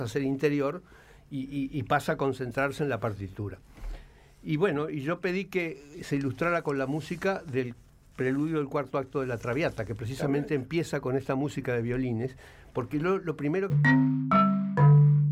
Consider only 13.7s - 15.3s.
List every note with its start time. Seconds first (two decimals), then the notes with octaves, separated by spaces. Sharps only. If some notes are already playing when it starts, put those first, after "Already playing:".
Already playing: D3
13.85 C4
14.31 G3
14.77 D3